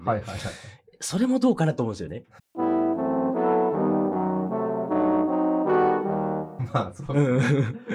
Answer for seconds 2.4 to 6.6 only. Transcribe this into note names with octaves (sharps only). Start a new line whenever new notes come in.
A2 G3 B3 E4
F#2 E3 A3 C4
F#3 B3 E4 A4
D#2 D#3 G3 B3 D#4
F#2 D#3 F#3
C3 F#3 A3
G2 F#3 A3 D#4
F#3 C4 D#4
D#3 G3 B3 F#4 A4
D#2 D#3 G3